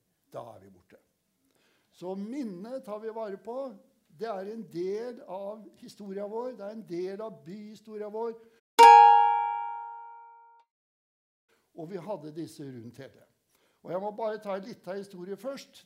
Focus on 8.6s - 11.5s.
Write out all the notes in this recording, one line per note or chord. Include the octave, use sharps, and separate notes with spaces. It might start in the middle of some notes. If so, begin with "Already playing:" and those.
A#4 G#5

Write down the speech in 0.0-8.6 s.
Da er vi borte. Så minnet tar vi vare på. Det er en del av historia vår, det er en del av byhistoria vår,